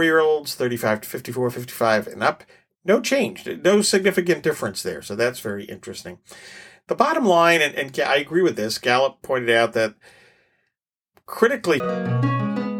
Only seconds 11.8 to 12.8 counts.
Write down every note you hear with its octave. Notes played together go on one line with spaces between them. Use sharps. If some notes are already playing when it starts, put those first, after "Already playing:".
Already playing: F#3 B4 D#5
A#3
B2
C#4
G#3
B3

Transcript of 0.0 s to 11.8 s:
year olds, 35 to 54, 55 and up, no change, no significant difference there. So that's very interesting. The bottom line, and, and I agree with this, Gallup pointed out that critically